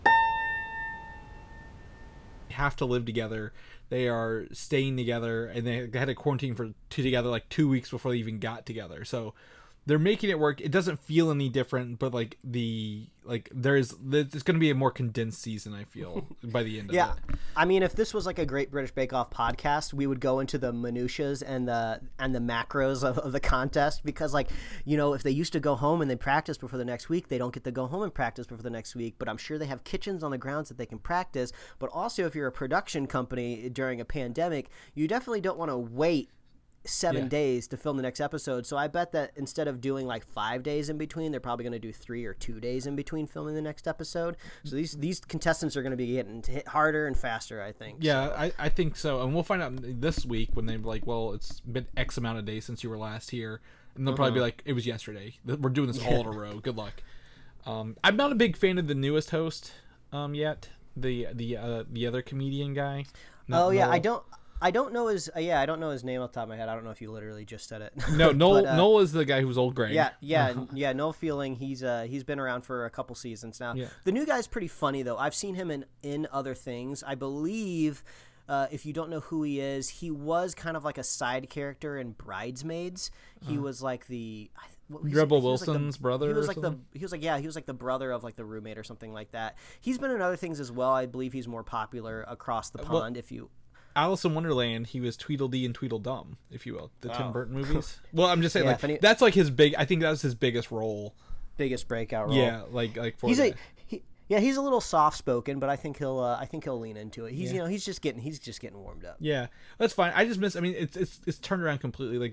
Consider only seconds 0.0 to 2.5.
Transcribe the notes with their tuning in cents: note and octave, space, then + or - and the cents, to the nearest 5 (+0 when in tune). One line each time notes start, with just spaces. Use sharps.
A5 +40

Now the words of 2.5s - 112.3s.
have to live together. They are staying together, and they had a quarantine for two together like two weeks before they even got together. So they're making it work. It doesn't feel any different, but like the like there's there's going to be a more condensed season. I feel by the end of Yeah. I mean, if this was like a Great British Bake Off podcast, we would go into the minutiae and the and the macros of, of the contest because, like, you know, if they used to go home and they practice before the next week, they don't get to go home and practice before the next week. But I'm sure they have kitchens on the grounds that they can practice. But also, if you're a production company during a pandemic, you definitely don't want to wait seven Yeah. days to film the next episode. So I bet that instead of doing like five days in between, they're probably going to do three or two days in between filming the next episode. So these these contestants are going to be getting hit harder and faster. I think. Yeah, I, I think so, and we'll find out this week when they're like, "Well, it's been X amount of days since you were last here," and they'll probably be like, "It was yesterday. We're doing this all in a row. Good luck." Um, I'm not a big fan of the newest host um, yet. The the uh, the other comedian guy. Oh yeah, I don't. I don't know his. Uh, yeah, I don't know his name off the top of my head. I don't know if you literally just said it. No, Noel. But, uh, Noel is the guy who's old gray. Yeah, yeah, yeah. Noel Fielding. He's uh he's been around for a couple seasons now. Yeah. The new guy's pretty funny though. I've seen him in in other things. I believe. Uh, if you don't know who he is, he was kind of like a side character in Bridesmaids. He was like the what Rebel he was like the- Wilson's brother He was like something? the he was like yeah he was like the brother of like the roommate or something like that. He's been in other things as well. I believe he's more popular across the pond. if you Alice in Wonderland, he was Tweedledee and Tweedledum, if you will, the Tim Burton movies. well, I'm just saying, Yeah, like if that's like his big. I think that was his biggest role. biggest breakout role. Yeah, like like for he's a he, yeah he's a little soft spoken but i think he'll uh, i think he'll lean into it he's Yeah. you know he's just getting he's just getting warmed up Yeah, that's fine. I just miss. I mean, it's it's it's turned around completely. Like